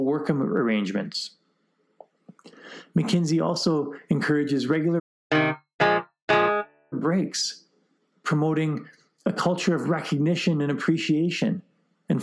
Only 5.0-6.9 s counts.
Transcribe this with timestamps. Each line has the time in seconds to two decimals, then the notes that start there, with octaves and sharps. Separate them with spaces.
5.31 C3 D#3
5.80 A#2 F3 G#3
6.29 A#2 F3 G#3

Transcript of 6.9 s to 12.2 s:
breaks, promoting a culture of recognition and appreciation, and